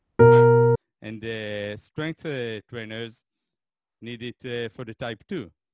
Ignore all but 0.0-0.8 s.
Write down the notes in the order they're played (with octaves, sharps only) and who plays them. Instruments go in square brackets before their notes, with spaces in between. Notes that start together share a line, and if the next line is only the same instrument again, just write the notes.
[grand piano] B2 A#4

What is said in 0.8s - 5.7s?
and the strength uh, trainers need it uh, for the type 2.